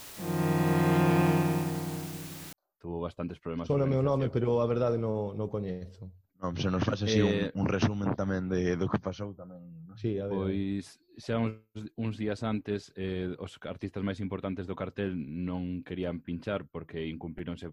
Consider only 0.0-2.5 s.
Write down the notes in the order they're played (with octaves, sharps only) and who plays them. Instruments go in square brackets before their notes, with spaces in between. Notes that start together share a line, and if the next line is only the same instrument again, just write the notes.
[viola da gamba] F#2 D#3 F3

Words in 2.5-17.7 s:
Tuvo bastantes problemas. Só o meu nome, pero a verdade non, non coñezo. Non, se nos faz así eh, un, un resumen tamén de, do que pasou tamén. ¿no? Sí, a ver. Pois xa uns, uns días antes eh, os artistas máis importantes do cartel non querían pinchar porque incumpironse